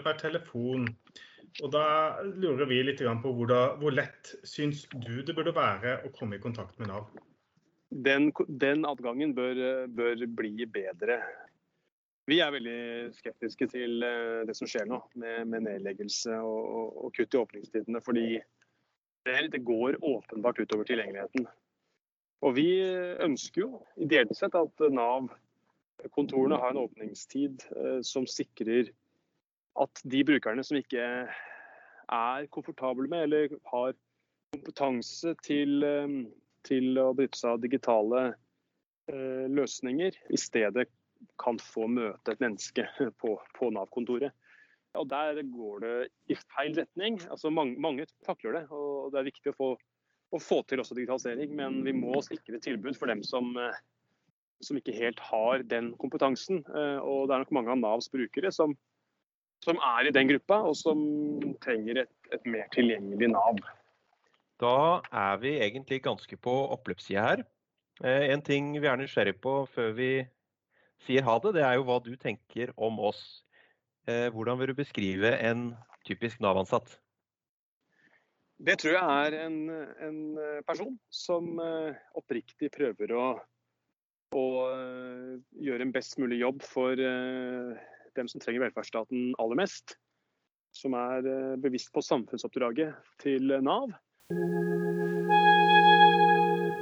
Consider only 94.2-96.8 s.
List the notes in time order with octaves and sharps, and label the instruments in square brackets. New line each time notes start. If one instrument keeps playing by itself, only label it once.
[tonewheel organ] F3 G#4
[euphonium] A#4 [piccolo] G#5